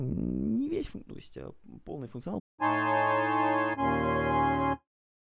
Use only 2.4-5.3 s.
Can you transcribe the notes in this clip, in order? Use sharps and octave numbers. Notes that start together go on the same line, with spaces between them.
A2 D#4 C#5 G#5 A5 C6
D#2 A#2 C#4 G#5 C6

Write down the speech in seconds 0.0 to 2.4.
не весь, то есть э, полный функционал